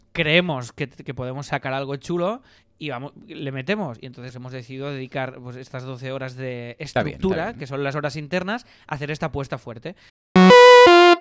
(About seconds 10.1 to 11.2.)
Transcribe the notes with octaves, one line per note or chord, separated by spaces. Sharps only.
F#3
B4
F4